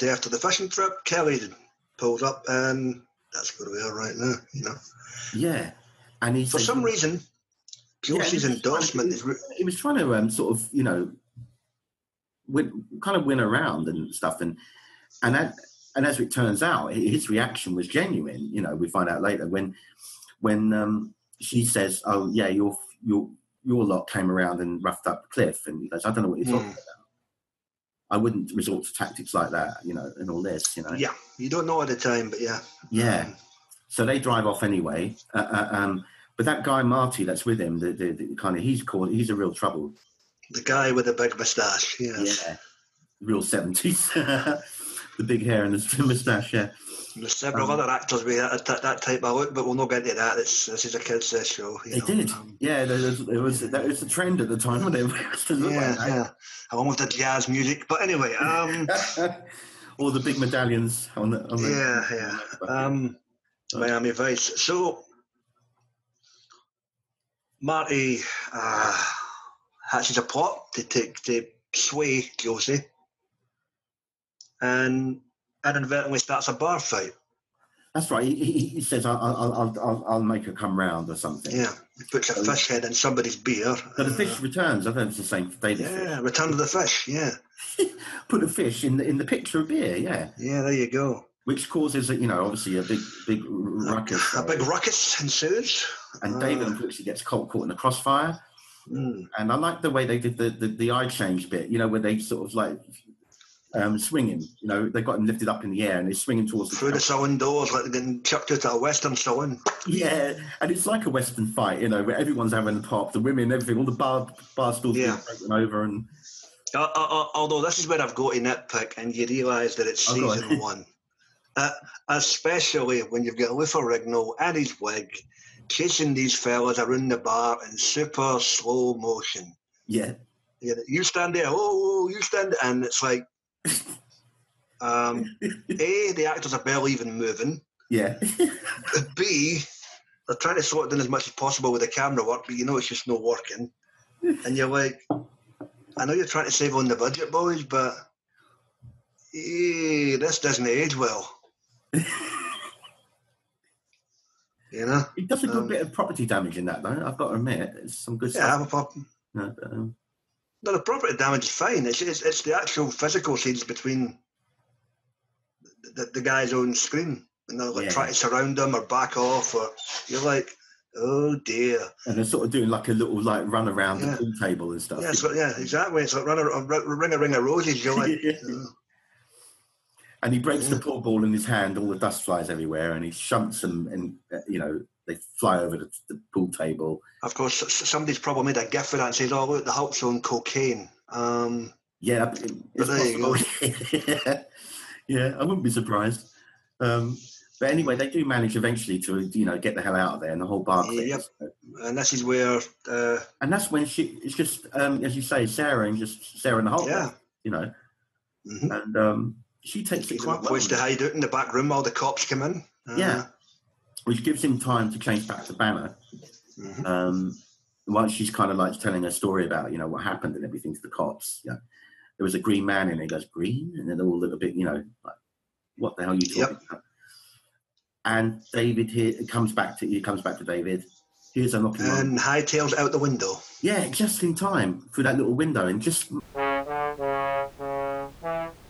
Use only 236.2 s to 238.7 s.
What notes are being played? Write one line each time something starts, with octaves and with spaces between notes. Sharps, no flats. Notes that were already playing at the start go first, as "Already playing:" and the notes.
C#3
D3
C#3
C#3
E3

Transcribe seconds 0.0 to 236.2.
to after the fishing trip, Kelly pulls up, and that's where we are right now. You know. Yeah, and he for some reason, Josie's yeah, endorsement is. He was trying to um, sort of, you know, win, kind of win around and stuff, and and and as it turns out, his reaction was genuine. You know, we find out later when when um, she says, "Oh yeah, your your your lot came around and roughed up Cliff," and he goes, "I don't know what you're talking Mm. about." I wouldn't resort to tactics like that, you know, and all this, you know. Yeah, you don't know at the time, but yeah. Yeah. So they drive off anyway. Uh, uh, um, but that guy Marty that's with him, the, the, the kind of he's called he's a real trouble. The guy with the big moustache, yes. Yeah, real seventies. the big hair and the moustache. Yeah, There's several Um, other actors with that, that, that type of look, but we'll not get into that. It's, this is a kids' show. You they know. did. Um, yeah, there was, there was that was a trend at the time when they were yeah, like yeah. Along with the jazz music. But anyway, um. All the big medallions on the. On the yeah, yeah. Um, Miami Vice. So, Marty uh, hatches a plot to take to sway Josie, and inadvertently starts a bar fight. That's right. He, he, says, I'll, I'll, I'll, I'll, "I'll make her come round" or something. Yeah, he puts a fish head in somebody's beer. But the Uh, fish returns. I think it's the same David. Fish. yeah, Return to the Fish. Yeah, Put a fish in the in the picture of beer. Yeah. yeah. There you go. which causes you know obviously a big big ruckus. A big ruckus ensues. and David Uh, unfortunately gets caught caught in the crossfire. mm, And I like the way they did the, the, the eye change bit, you know, where they sort of like um, swing him. You know, they got him lifted up in the air and he's swinging towards the through the saloon doors, like they're getting chucked out of a western saloon. Yeah, and it's like a Western fight, you know, where everyone's having a pop, the women, everything, all the bar bar stools Yeah. taken over, and Uh, uh, uh, although this is where I've got to nitpick, and you realise that it's Oh, season one. Uh, especially when you've got Lou Ferrigno and his wig chasing these fellas around the bar in super slow motion. yeah, You, know, you stand there, oh, oh, you stand there, and it's like, um, A, the actors are barely even moving. yeah, B, they're trying to sort it in as much as possible with the camera work, but you know it's just not working. And you're like, I know you're trying to save on the budget, boys, but eh, this doesn't age well. you know? it does a good Um, bit of property damage in that, though. I've got to admit, it's some good Yeah, stuff. I'm a pop. you but, um, No, the property damage is fine. It's, it's, it's the actual physical scenes between the, the guys own screen. And they're like Yeah. trying to surround him or back off, or you're like, oh dear. and they're sort of doing like a little like run around Yeah. the pool table and stuff. Yeah, so, yeah, exactly. It's like run a, a, ring a ring of roses. You're like, Yeah. "Oh." And he breaks Yeah. the pool ball in his hand. All the dust flies everywhere, and he shunts them, and uh, you know they fly over the, the pool table. of course, somebody's probably made a gif of that and says, "Oh, look, the Hulk's on cocaine." Um, Yeah, it- it's there you possible. yeah, I wouldn't be surprised. Um, but anyway, they do manage eventually to you know get the hell out of there, and the whole bar clears. and this is where, uh, And that's when she it's just um, as you say, Sarah and just Sarah and the Hulk. Yeah. you know, mhm, and um, she takes it quite well. place to hide out in the back room while the cops come in. Uh, Yeah. Which gives him time to change back to Banner. mhm. um, once she's kind of like telling her story about you know what happened and everything to the cops. Yeah, there was a green man in. He goes green, and then they're all a little bit, you know, like what the hell are you talking Yep. about? And David here comes back to he comes back to David. Here's a knocking. And hightails out the window. Yeah, just in time through that little window, and just